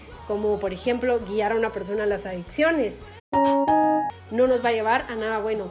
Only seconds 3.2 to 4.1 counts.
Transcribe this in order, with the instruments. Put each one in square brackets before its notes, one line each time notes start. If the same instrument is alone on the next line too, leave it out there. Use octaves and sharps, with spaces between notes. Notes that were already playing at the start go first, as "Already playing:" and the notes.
[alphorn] C#4 [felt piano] A#5
[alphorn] D#4 [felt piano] G#5